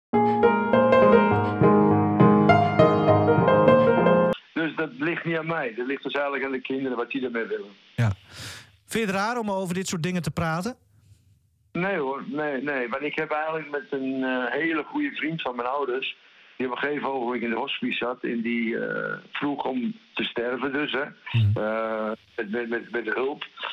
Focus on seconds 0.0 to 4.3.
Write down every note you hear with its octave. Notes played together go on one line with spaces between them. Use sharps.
A#2 G#4
G#3 A#4
A#2 C5
C5
G#3
A#4
G#2
D#3 G#3
G#2
D#3 G#3
G#2 F5
D#3 G#3 D#5
G#2 D#5
A#4
D#3 G#3
C5
A#2 C5
A#4
F3 G#3
C5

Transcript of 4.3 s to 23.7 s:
Dus dat ligt niet aan mij, dat ligt dus eigenlijk aan de kinderen wat die ermee willen. Ja. Vind je het raar om over dit soort dingen te praten? Nee hoor, nee, nee. Want ik heb eigenlijk met een eh, hele goede vriend van mijn ouders. Die op een gegeven moment in de hospice zat. En die eh, vroeg om te sterven dus, hè. Eh, met, met, met, met de hulp.